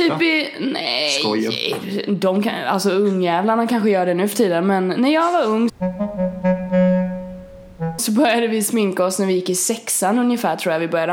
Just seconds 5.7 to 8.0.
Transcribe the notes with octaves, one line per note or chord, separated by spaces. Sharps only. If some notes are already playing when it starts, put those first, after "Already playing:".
F#3
G#3
F#3
F#3
F#3
E3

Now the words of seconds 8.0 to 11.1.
så började vi sminka oss när vi gick i sexan ungefär tror jag vi började